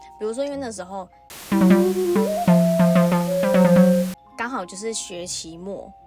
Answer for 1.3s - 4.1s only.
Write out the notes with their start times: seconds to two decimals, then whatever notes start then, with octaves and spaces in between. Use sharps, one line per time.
1.52 G3 E4
1.61 F#3
1.68 G3 F4
1.84 F#4
1.95 F#4
2.05 F4
2.16 G3 A4
2.26 D#5
2.37 F5
2.47 F3 E5
2.79 F3
2.95 F3
3.12 F3
3.27 C#5
3.43 G3 C5
3.54 F#3
3.65 F3
3.76 F#3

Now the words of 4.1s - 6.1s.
刚好就是学期末。